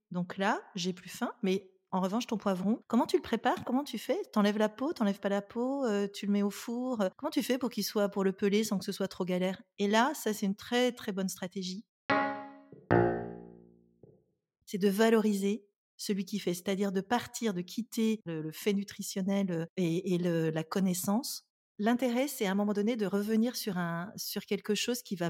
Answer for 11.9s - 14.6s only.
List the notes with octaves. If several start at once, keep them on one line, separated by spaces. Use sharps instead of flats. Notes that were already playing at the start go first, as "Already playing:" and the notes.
G#3 C#4
A#1